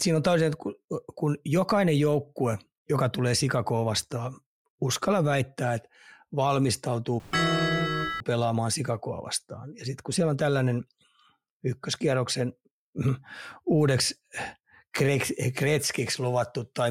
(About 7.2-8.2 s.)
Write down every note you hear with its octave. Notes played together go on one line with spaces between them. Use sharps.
D#3 E3 F#4 E6 G#6 B6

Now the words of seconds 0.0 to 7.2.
siinä on toisen, että kun, kun jokainen joukkue, joka tulee Sikakoa vastaan, uskalla väittää, että valmistautuu